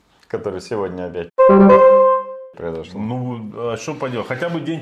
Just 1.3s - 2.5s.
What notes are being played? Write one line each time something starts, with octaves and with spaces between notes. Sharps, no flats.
C5
G3
G3
C5